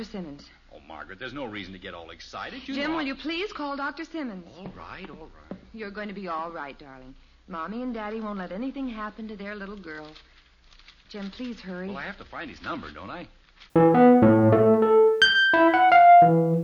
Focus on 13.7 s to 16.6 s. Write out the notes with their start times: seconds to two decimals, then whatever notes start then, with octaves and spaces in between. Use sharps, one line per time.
13.76 E3
13.94 B3
14.22 A2
14.52 A3
14.82 A4
15.22 G6
15.54 E4
15.74 F#5
15.92 F5
16.22 E3